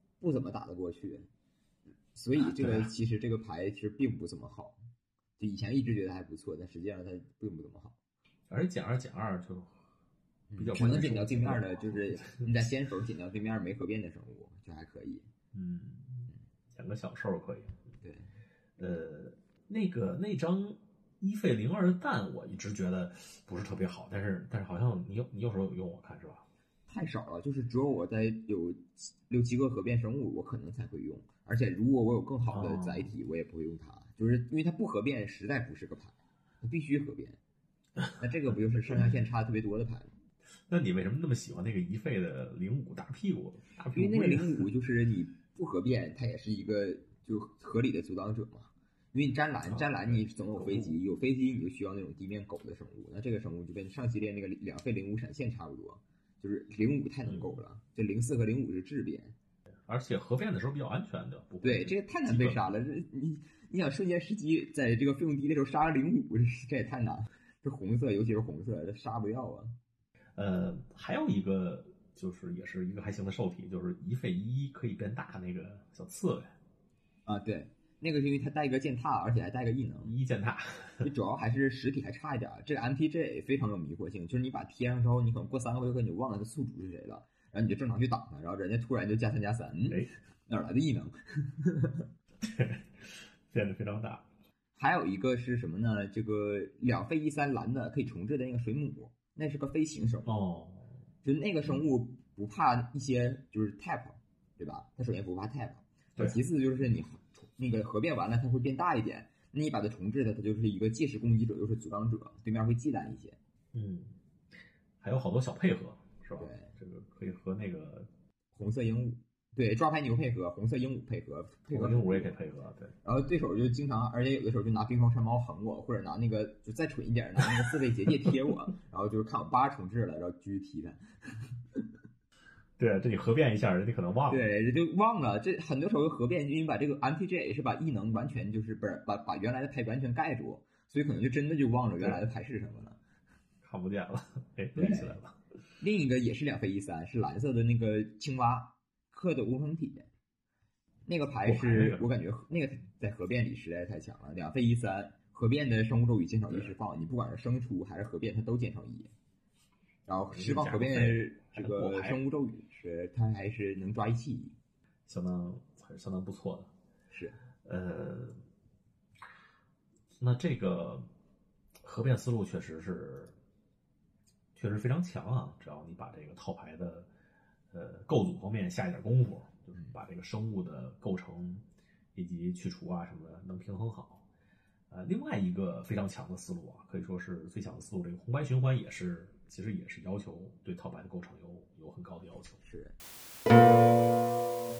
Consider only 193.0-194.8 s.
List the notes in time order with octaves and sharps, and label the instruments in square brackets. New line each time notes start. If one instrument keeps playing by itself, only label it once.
[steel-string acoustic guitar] A#2 B4